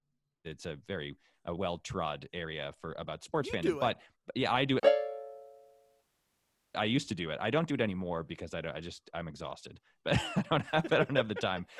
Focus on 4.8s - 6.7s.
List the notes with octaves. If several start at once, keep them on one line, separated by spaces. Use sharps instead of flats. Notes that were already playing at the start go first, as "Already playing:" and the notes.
A4 C#5 D5 F5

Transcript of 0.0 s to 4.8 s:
it's a very a well trod area for about sports You fandom. But, but yeah, I do.